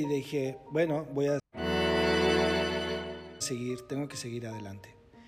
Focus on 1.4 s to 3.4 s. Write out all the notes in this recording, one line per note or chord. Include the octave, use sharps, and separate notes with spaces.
E2 F#3 E4 F#4 A4 F#6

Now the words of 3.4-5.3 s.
seguir, tengo que seguir adelante.